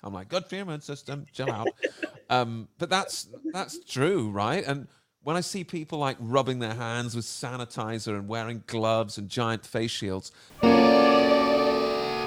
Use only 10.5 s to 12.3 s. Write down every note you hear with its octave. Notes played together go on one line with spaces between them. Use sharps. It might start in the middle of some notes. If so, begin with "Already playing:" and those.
A#3 C#4 F4 F#4 A4 A#4 D5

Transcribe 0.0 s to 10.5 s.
I'm like, good for your immune system, chill out. um, but that's that's true, right? And when I see people like rubbing their hands with sanitizer and wearing gloves and giant face shields,